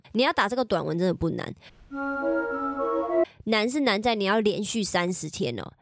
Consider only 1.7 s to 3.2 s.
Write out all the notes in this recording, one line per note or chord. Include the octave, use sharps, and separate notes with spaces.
C#4 F6
E4 A#4 C#5
C#4 E6
E4 A#4 C#5 C#6
F5
F4 E5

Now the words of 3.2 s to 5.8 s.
难是难在你要连续三十天哦。